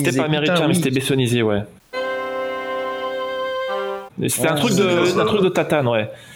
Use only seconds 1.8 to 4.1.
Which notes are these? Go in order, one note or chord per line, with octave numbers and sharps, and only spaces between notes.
E2 G2 C4 C5
G3